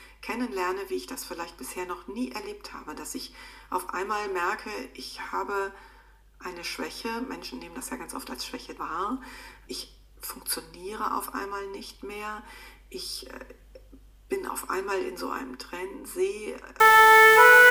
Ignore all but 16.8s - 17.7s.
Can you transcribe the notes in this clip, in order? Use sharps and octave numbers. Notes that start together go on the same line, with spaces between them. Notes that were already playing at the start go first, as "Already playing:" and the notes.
Already playing: A4
B4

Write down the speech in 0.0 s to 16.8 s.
kennenlerne, wie ich das vielleicht bisher noch nie erlebt habe, dass ich auf einmal merke, ich habe eine Schwäche, Menschen nehmen das ja ganz oft als Schwäche wahr, ich funktioniere auf einmal nicht mehr, ich äh, bin auf einmal in so einem Tränensee äh,